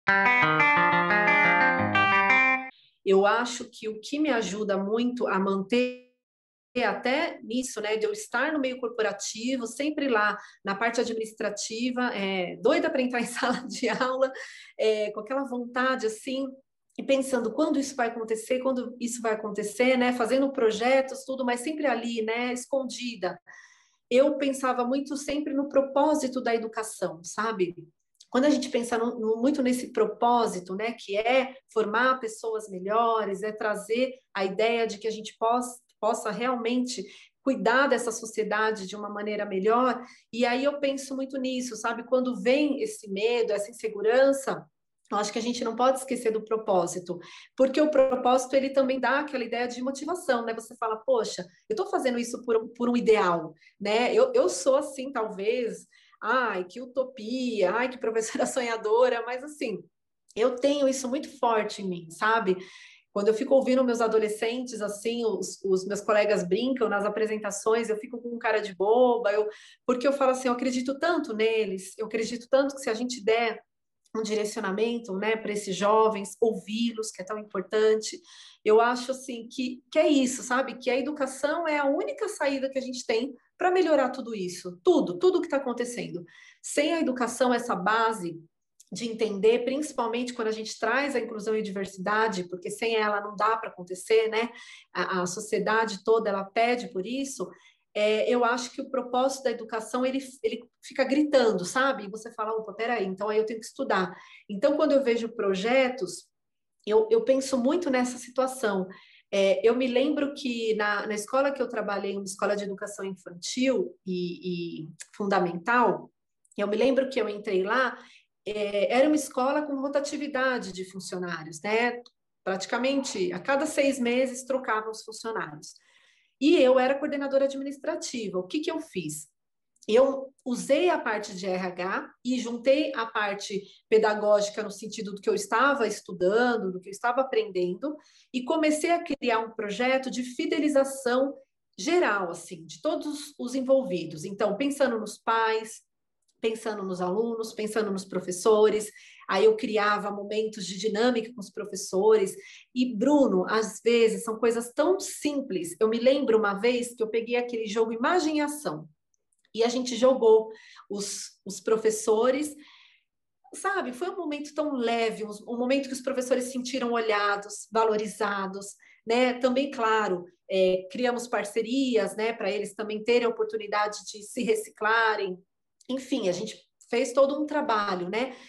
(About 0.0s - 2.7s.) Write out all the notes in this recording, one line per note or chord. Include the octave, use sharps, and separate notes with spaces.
G3
B3
D#3
D4
F3
F3
G#3
D4
F3
C4
G#2
G4
G3
C4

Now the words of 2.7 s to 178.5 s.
Eu acho que o que me ajuda muito a manter até nisso, né, de eu estar no meio corporativo, sempre lá na parte administrativa, é, doida para entrar em sala de aula, é, com aquela vontade assim, e pensando quando isso vai acontecer, quando isso vai acontecer, né, fazendo projetos, tudo, mas sempre ali, né, escondida. Eu pensava muito sempre no propósito da educação, sabe? Quando a gente pensa no, no, muito nesse propósito, né, que é formar pessoas melhores, é trazer a ideia de que a gente possa, possa realmente cuidar dessa sociedade de uma maneira melhor. E aí eu penso muito nisso, sabe? Quando vem esse medo, essa insegurança, eu acho que a gente não pode esquecer do propósito, porque o propósito ele também dá aquela ideia de motivação, né? Você fala, poxa, eu estou fazendo isso por, por um ideal, né? Eu, eu sou assim, talvez, ai, que utopia, ai, que professora sonhadora, mas assim, eu tenho isso muito forte em mim, sabe? Quando eu fico ouvindo meus adolescentes, assim, os, os, meus colegas brincam nas apresentações, eu fico com cara de boba, eu, porque eu falo assim, eu acredito tanto neles, eu acredito tanto que se a gente der um direcionamento, né, para esses jovens, ouvi-los, que é tão importante, eu acho, assim, que, que é isso, sabe? Que a educação é a única saída que a gente tem para melhorar tudo isso, tudo, tudo que está acontecendo. Sem a educação, essa base, de entender, principalmente quando a gente traz a inclusão e diversidade, porque sem ela não dá para acontecer, né? A, a, sociedade toda ela pede por isso. É, eu acho que o propósito da educação ele, ele fica gritando, sabe? E você fala, opa, peraí, então aí eu tenho que estudar. Então, quando eu vejo projetos, eu, eu penso muito nessa situação. É, eu me lembro que na, na escola que eu trabalhei, uma escola de educação infantil e, e fundamental, eu me lembro que eu entrei lá é, era uma escola com rotatividade de funcionários, né? Praticamente a cada seis meses trocavam os funcionários. E eu era coordenadora administrativa. O que, que eu fiz? Eu usei a parte de RH e juntei a parte pedagógica no sentido do que eu estava estudando, do que eu estava aprendendo, e comecei a criar um projeto de fidelização geral, assim, de todos os envolvidos. Então, pensando nos pais, pensando nos alunos, pensando nos professores. Aí eu criava momentos de dinâmica com os professores. E, Bruno, às vezes são coisas tão simples. Eu me lembro uma vez que eu peguei aquele jogo Imagem e Ação. E a gente jogou os, os professores. Sabe, foi um momento tão leve, um, momento que os professores se sentiram olhados, valorizados, né? Também, claro, é, criamos parcerias, né, para eles também terem a oportunidade de se reciclarem, enfim, a gente fez todo um trabalho, né?